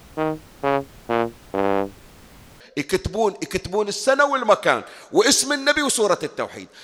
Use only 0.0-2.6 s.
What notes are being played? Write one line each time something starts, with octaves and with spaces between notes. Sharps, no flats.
D#3
C#3
A#2
G2